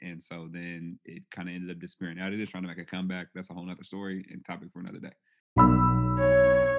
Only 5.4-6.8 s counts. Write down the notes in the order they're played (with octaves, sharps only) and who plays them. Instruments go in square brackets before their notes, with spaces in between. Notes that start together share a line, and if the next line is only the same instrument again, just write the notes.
[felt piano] B1 B5 E6
[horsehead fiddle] C#5